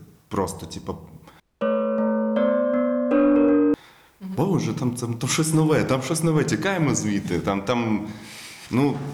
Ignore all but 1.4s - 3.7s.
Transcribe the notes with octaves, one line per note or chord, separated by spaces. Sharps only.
A3 B4 C#5
A3
B3 C5 D5
B3
D4 B4 C#5
A#4
D4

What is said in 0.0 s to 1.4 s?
просто, типа,